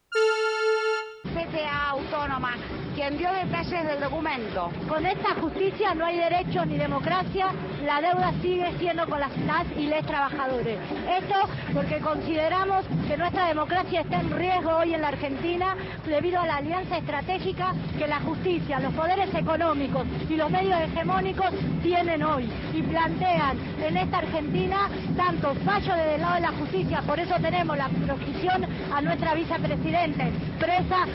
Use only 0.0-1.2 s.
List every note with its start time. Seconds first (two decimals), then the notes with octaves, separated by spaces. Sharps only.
0.12 A4 F6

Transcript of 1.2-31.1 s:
CTA Autónoma, quien dio detalles del documento. Con esta justicia no hay derecho ni democracia, la deuda sigue siendo con las, las y les trabajadores. Esto porque consideramos que nuestra democracia está en riesgo hoy en la Argentina debido a la alianza estratégica que la justicia, los poderes económicos y los medios hegemónicos tienen hoy y plantean en esta Argentina tanto fallo desde el lado de la justicia, por eso tenemos la prohibición a nuestra vicepresidente, presa